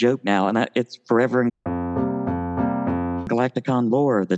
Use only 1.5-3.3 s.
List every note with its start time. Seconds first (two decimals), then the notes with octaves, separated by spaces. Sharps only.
1.66 F2
1.96 C3 G3 A#3
2.27 F2
2.57 C3 G3 A#3
2.87 F2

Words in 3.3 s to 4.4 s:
Galacticon lore. The